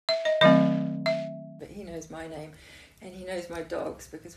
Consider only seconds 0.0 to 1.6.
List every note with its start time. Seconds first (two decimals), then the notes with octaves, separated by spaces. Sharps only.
0.09 E5
0.25 D#5
0.41 D#3 F#3 A3 C4 D#5
1.06 E5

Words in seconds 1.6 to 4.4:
but he knows my name, and he knows my dogs because